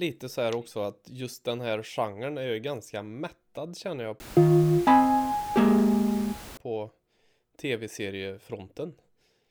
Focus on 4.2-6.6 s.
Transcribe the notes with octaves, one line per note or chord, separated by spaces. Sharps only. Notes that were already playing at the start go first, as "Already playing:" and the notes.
D#3 F4
C4 D#5 G#5 B5
G#3 A#3 G4